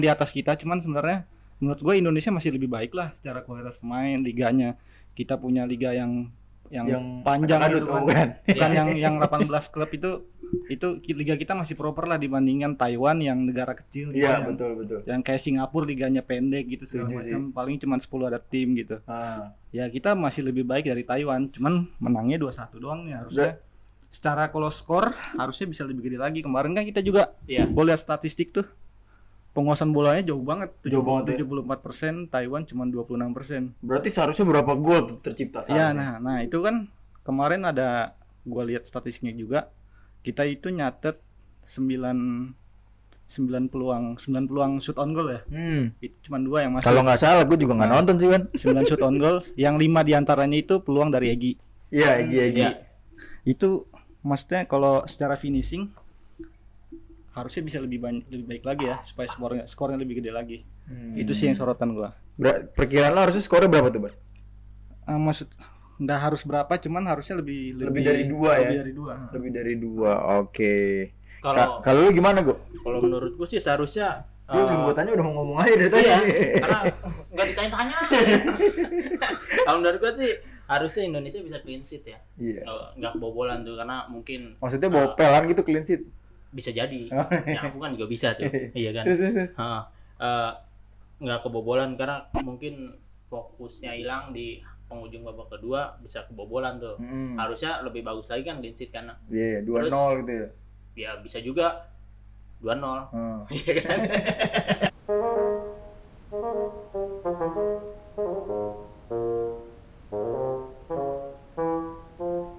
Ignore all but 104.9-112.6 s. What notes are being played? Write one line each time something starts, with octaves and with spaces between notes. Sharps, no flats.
G#3
A#3
G#3
G#3
A#3
G#3
G3
F3
E3
G#3
G#3
F3
G3
G#2
A#2
G#2
A#2
C3
E3
C#3
E3
F3